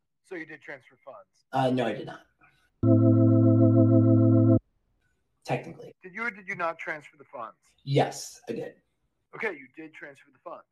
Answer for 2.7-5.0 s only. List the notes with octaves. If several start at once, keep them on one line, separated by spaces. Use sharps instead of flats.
A2 C4 E4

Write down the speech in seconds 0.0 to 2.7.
So you did transfer funds? Uh, no, I did not.